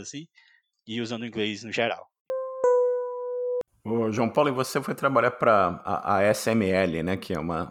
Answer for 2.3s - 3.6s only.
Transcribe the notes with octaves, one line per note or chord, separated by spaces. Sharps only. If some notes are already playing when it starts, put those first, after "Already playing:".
Already playing: C5
B4